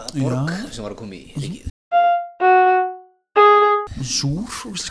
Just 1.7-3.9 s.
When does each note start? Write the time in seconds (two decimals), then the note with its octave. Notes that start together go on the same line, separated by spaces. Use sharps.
1.92 F5
2.41 F#4
3.36 G#4